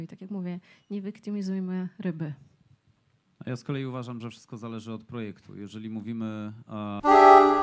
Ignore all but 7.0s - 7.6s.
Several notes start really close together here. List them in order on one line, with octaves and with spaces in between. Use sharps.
D4 G4 G#4 E5